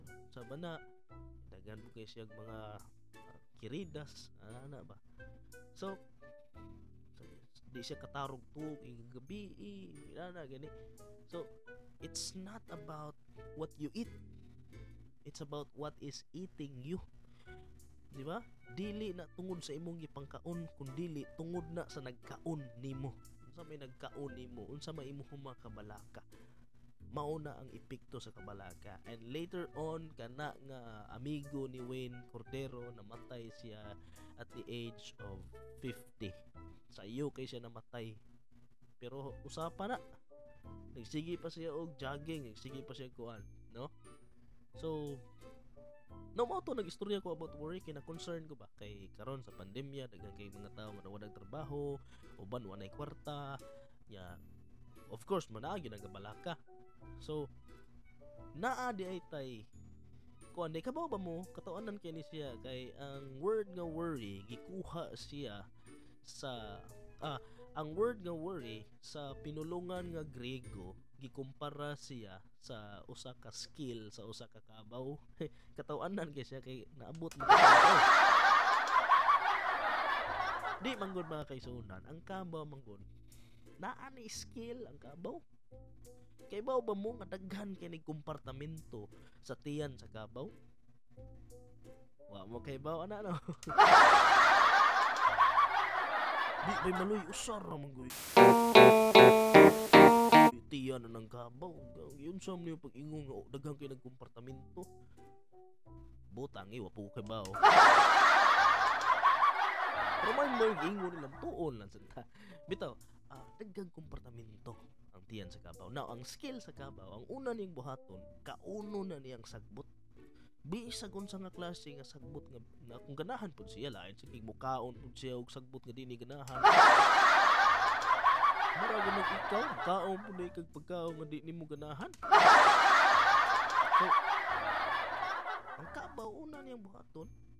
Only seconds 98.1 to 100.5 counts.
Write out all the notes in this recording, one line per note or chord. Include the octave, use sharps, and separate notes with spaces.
B2 G3 A#3
B2 G3 A3
B2 G3 A3
F#2 D#3 G3
F#2 D#3 G3 A#3
D#3 A#3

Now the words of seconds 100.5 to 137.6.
tiyan na ng kabaw. Yun sa mo pag ingon nga oh, daghan kay nagkompartamento. Butang iwa po kay baw. Pero may mo ingon nilang tuon lang sa Bitaw, ah, daghan kompartamento ang tiyan sa kabaw. Now, ang skill sa kabaw, ang una niyang buhaton, kauno na niyang sagbot. Bisag unsa nga klase nga sagbot nga na, kung ganahan pud siya lain sige mukaon pud siya og sagbot nga dini ganahan. Mura gyud ikaw, kaon pud kag pagkaon nga di nimo ganahan. So, ang kabaw una niyang buhaton,